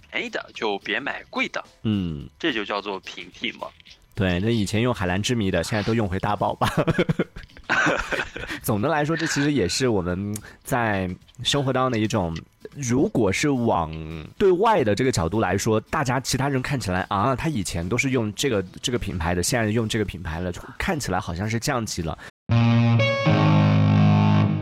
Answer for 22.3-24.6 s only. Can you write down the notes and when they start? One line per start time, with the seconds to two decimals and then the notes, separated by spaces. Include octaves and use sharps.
22.50 A#2
23.00 C#5
23.26 G#2 D#3